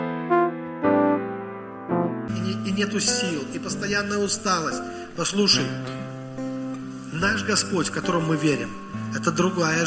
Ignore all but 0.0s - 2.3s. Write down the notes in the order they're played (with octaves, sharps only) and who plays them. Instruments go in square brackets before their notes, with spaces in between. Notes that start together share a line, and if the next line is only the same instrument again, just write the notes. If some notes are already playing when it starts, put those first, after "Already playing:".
Already playing: [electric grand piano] E3 B3 E4 A4 C5
[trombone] F4
[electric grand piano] A2 G3 C4 G4 B4 [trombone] D4
[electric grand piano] B2 A3 C4 E4 [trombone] F3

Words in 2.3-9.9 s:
и, не, и нету сил, и постоянная усталость. Послушай, наш Господь, в котором мы верим, это другая